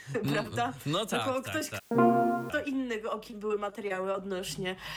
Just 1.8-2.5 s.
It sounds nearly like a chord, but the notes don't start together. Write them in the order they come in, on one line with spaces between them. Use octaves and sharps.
A#3 C3 F4